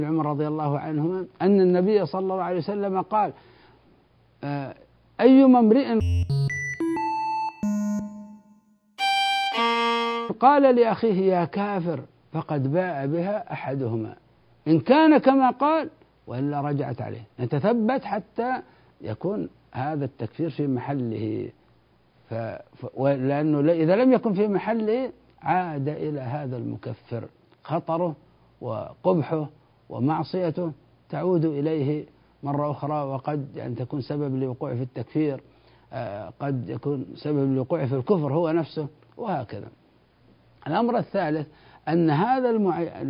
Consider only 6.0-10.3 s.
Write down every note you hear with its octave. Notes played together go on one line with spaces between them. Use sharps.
F2
C#3
B6
E4
A5
G#3
G5
A#3